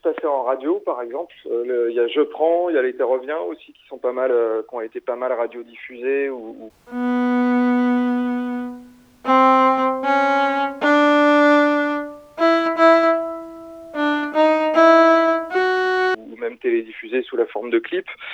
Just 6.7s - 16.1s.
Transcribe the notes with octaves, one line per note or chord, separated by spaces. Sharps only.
B3
C4
C#4
D4
E4
E4
D4
D#4
E4
F#4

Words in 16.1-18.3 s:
ou même télédiffusés sous la forme de clips.